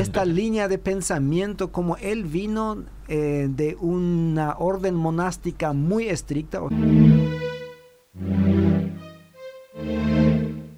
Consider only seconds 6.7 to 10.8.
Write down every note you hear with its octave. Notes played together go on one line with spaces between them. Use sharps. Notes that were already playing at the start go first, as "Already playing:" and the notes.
Already playing: D#2 D#3 A3
B4
F#2 E3 G3
D#5
C5
D#2 D#3 A3 C5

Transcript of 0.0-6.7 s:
esta línea de pensamiento, como él vino eh, de una orden monástica muy estricta, o